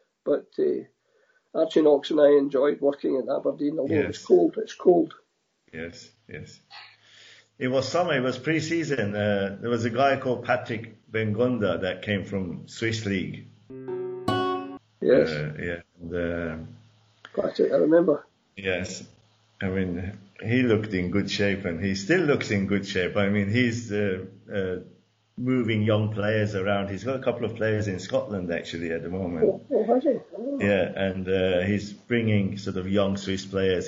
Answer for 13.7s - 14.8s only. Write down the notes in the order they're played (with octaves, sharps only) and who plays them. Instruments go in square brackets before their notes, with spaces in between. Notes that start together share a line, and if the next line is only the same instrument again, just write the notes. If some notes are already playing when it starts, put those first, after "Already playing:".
Already playing: [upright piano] C3
F#3
[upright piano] C#4 [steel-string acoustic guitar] F#4